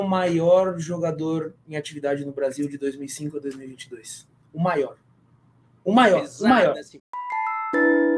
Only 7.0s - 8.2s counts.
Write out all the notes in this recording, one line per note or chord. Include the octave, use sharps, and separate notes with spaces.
B5
A5 C7
E6
D4 E4 B4 A6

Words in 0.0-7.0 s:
o maior jogador em atividade no Brasil de 2005 a 2022. O maior. O maior. o maior.